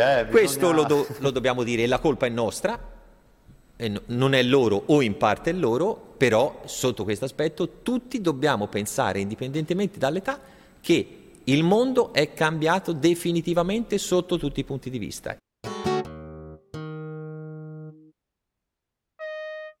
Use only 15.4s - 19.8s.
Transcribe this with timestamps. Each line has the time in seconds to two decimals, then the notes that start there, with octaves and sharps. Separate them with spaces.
15.64 G3 G#3 F#4 A4
15.84 D3 G#3 A3 C#4 F#4 G#4
16.05 D#2
16.74 D#3
19.20 D#5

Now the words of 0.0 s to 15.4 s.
Eh, bisogna... Questo lo, do, lo, dobbiamo dire, la colpa è nostra, no, non è loro o in parte è loro, però sotto questo aspetto tutti dobbiamo pensare, indipendentemente dall'età, che il mondo è cambiato definitivamente sotto tutti i punti di vista.